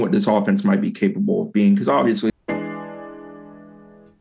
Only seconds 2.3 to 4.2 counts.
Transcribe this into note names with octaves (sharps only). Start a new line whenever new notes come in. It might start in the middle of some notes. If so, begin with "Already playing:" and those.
E3 G#3 D4 C7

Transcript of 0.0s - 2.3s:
what this offense might be capable of being? Because obviously